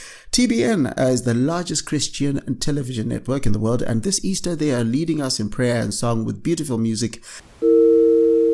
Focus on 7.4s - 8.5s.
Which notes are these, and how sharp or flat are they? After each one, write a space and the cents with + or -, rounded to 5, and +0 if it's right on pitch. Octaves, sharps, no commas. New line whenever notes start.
E4 +0 A#4 -30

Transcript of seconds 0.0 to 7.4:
TBN is the largest Christian television network in the world, and this Easter they are leading us in prayer and song with beautiful music